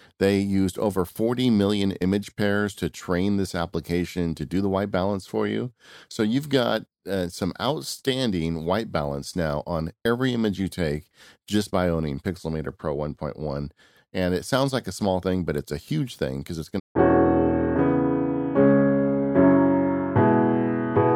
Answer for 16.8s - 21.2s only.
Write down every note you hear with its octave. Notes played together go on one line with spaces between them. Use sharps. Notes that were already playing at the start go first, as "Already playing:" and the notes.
E1 E2 E3 C#4 F#4
C#3 E3 B3
C#2 C#3 G#3 C#4
F#2 C#3 F#3 C#4 E4
B2 G#3 E4
B2 B3 E4 G#4